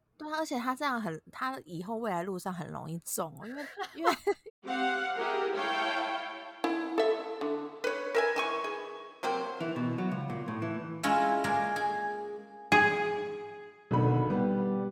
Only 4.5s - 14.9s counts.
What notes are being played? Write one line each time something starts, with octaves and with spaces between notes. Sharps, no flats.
C4 G4 F5 F#5
E4 G4 G#4 A#4
E4 C#5 F5 G5 A5
E4
A4 E5
D3
B4 C#5
A#4 E5 G#5
E3 G#5 C#6
G#4
C3 F#3 A#3 C4
E3
B2
F#3
C#2
A#2
A2
E3
G#3 C#4 E4 F4 C#5 A5
G#3 A#3 G#4 A#4 D5 F5
G#4
G#4
G#1 B2 D3 B5
G3 B3